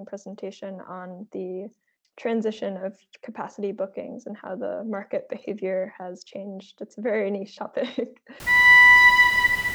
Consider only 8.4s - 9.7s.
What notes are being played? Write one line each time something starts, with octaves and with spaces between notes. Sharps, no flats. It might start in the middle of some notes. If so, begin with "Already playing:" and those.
B5